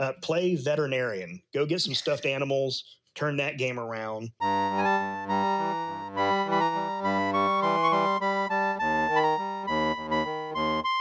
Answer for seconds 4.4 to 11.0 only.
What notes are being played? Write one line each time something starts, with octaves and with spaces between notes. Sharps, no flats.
G2 A#5
G3
G#5
A5
G2
G3 A#5
E3
G2
G3 B5
E3
B5
A#5
G3
G2 B5
G3 C#6
E3 C6
C#6
G3 C6
G3 B5
G3 A5
D#2 A5
D#3
B5
A#5
G3
D#2 B5
D#2
B5
D#3
D#2 C6
C6